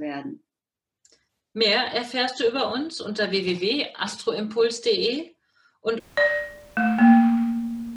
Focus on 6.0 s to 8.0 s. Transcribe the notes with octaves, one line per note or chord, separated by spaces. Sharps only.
D5
A3
A#3